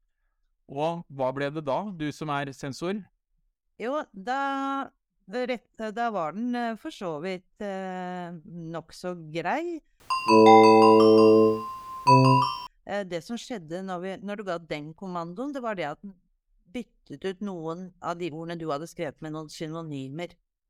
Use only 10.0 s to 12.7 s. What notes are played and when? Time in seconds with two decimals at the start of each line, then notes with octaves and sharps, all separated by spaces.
10.10 C6
10.28 A2 B5
10.46 G5
10.63 B5
10.82 C6
11.00 D6
11.18 C6
12.07 C3 B5
12.25 C6
12.42 D6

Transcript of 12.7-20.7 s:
Eh, det som skjedde når, vi, når, du ga den kommandoen, det var det at den byttet ut noen av de ordene du hadde skrevet med noen synonymer.